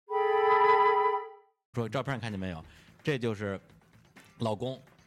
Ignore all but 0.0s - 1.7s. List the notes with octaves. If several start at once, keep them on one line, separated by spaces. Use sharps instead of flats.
G#4 A4 G5 B5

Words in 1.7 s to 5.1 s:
说照片看见没有？这就是老公，